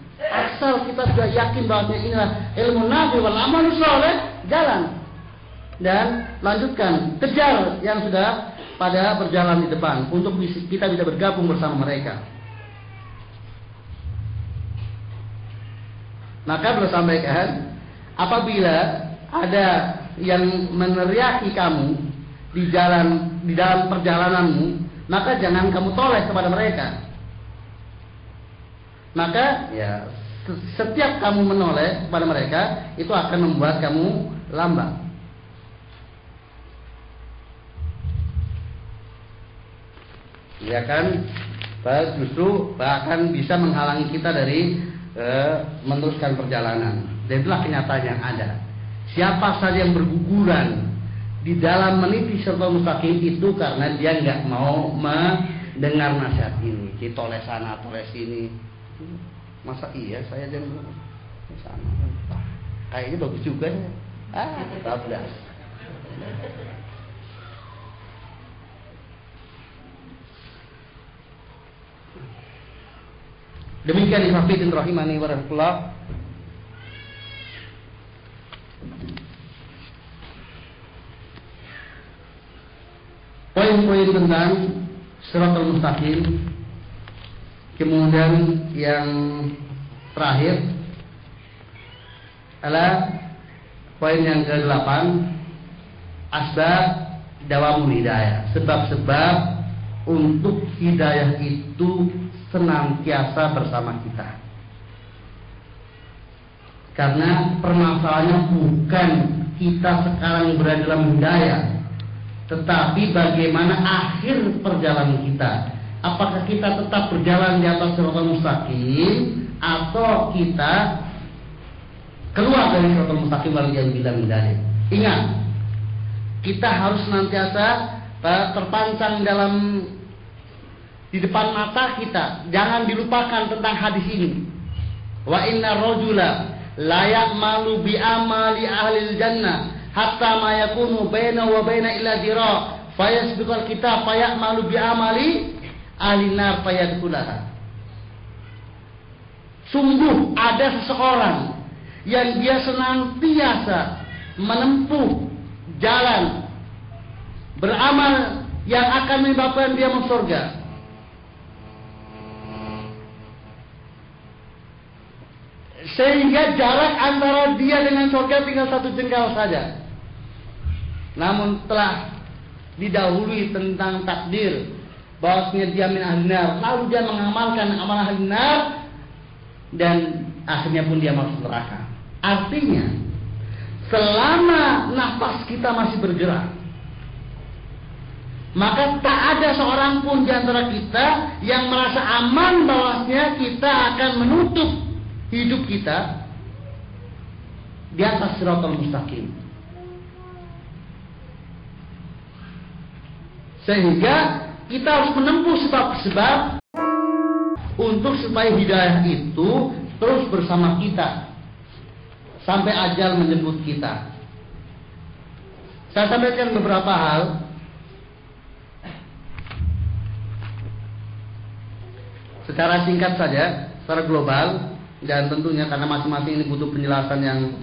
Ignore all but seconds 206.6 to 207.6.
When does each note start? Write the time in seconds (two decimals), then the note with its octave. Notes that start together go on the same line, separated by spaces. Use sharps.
206.74 D#4 E4 C#5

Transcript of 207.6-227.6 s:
untuk supaya hidayah itu terus bersama kita sampai ajal menjemput kita. Saya sampaikan beberapa hal secara singkat saja, secara global dan tentunya karena masing-masing ini butuh penjelasan yang